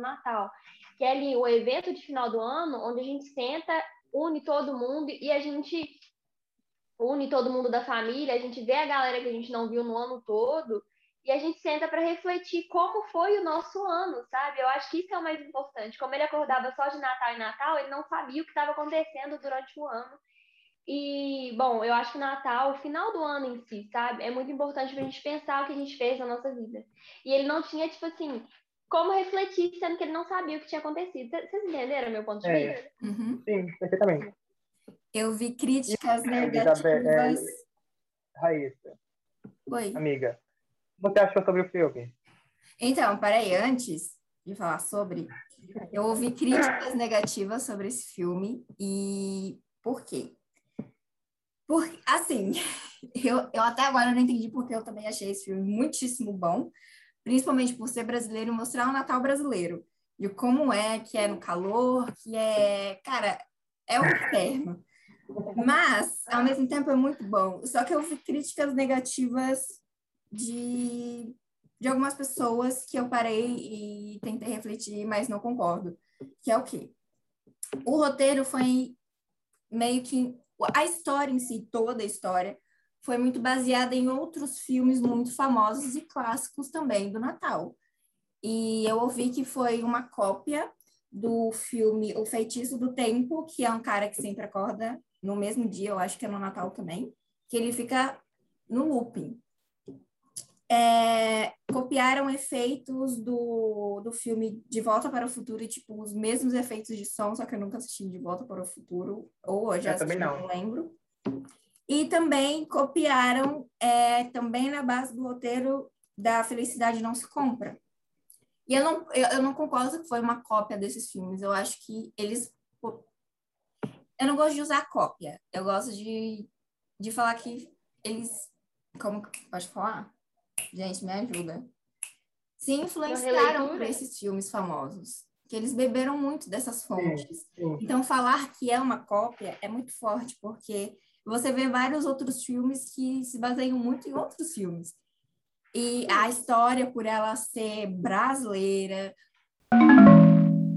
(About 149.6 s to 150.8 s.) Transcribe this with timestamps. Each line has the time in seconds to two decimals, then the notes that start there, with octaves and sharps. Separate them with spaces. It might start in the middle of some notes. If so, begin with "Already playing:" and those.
149.72 A#3
149.81 D#4
149.89 C4
149.98 G#3
150.06 E3